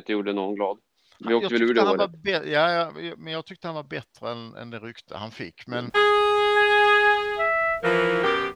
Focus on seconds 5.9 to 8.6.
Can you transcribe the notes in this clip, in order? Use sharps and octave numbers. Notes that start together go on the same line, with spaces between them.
G#4
G#5
E5
E3 F3 A#4
F#2 B2 G4